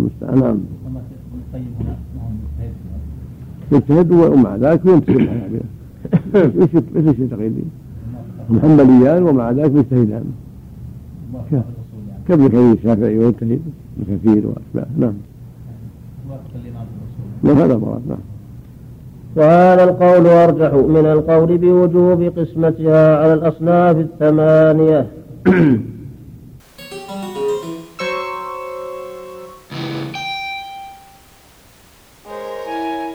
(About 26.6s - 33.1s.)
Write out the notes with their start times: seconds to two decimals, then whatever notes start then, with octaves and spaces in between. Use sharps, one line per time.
26.78 C#5
26.92 G4
27.09 G3
27.23 F#4
27.35 C#3
27.48 C5
27.62 E3
27.99 F#3 C5 C#6 E6
29.71 C#2 E3
30.15 G5
32.26 G#3 A#4 C5 C#5
32.66 E4 G#5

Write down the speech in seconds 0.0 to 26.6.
المستعان نعم. يجتهد ومع ذلك الحنابلة مثل الشيخ تقي الدين محمديان ومع ذلك يجتهدان كابن كثير الشافعي ويجتهد؟ ابن كثير نعم. نعم هذا مراد. نعم. وهذا القول أرجح من القول بوجوب قسمتها على الأصناف الثمانية.